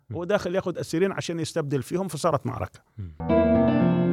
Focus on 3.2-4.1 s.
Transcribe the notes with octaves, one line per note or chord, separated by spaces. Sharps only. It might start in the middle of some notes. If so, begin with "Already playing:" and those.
Already playing: E2
A#3 E4
C3
D4
F3